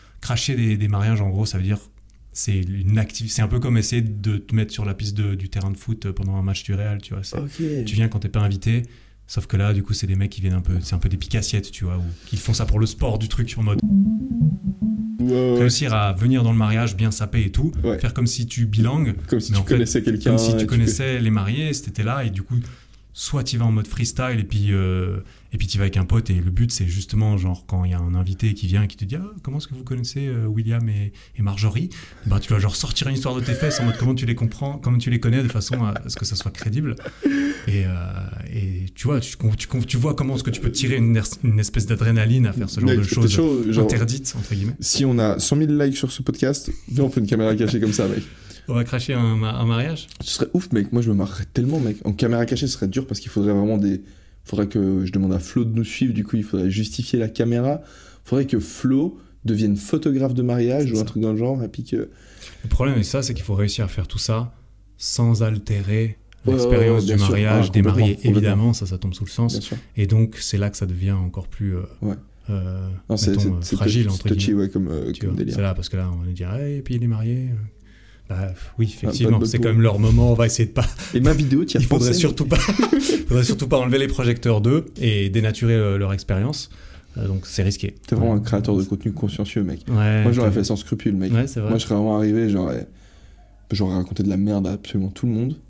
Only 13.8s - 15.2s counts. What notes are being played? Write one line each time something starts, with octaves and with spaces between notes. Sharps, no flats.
A3
G3
A3
C4
A#3
D#3
F#3
F#3
A3
A3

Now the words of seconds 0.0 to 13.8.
Cracher des, des mariages, en gros, ça veut dire. C'est une activité. C'est un peu comme essayer de te mettre sur la piste de- du terrain de foot pendant un match du Real, tu vois. c'est- Ok. Tu viens quand t'es pas invité. Sauf que là, du coup, c'est des mecs qui viennent un peu. C'est un peu des picassiettes, tu vois, ou qui font ça pour le sport du truc, en mode.